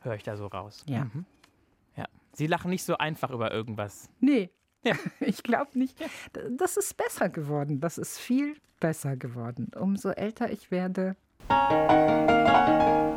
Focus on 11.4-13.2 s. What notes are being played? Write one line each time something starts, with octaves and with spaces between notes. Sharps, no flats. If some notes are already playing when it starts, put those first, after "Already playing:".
C#4 A#5
D#3
D#3 F#5
A#3
A#3 F5
C#4 F5
F#5
D#3
G#5
A#3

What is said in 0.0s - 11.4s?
Höre ich da so raus. Ja. Mhm. Ja. Sie lachen nicht so einfach über irgendwas. Nee. Ja. Ich glaube nicht. Das ist besser geworden. Das ist viel besser geworden. Umso älter ich werde,